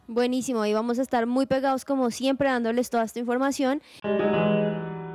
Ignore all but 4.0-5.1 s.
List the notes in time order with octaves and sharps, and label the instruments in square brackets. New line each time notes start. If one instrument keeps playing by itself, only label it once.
[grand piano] G3 [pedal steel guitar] G#3
[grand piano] F#3 [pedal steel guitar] G#3
[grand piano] E3 [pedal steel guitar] G#3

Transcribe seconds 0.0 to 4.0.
Buenísimo, ahí vamos a estar muy pegados como siempre dándoles toda esta información